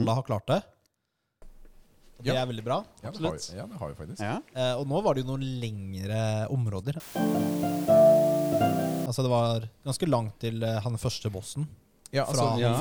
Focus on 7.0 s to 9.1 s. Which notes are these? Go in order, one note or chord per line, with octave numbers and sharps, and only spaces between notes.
D3 F3 A3 D4 G5
F5
G5
F5
D3 F3 A3 D4 E5
E5
C3 E3 G3 C4 F5
G5